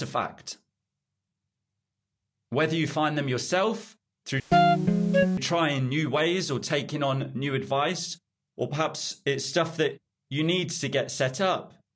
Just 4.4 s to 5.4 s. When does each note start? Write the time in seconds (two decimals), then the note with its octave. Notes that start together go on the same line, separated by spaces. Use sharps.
4.52 D#3 F#3 F5
4.87 F3 G#3
5.14 C#5
5.22 F#3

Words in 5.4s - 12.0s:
trying new ways or taking on new advice, or perhaps it's stuff that you need to get set up.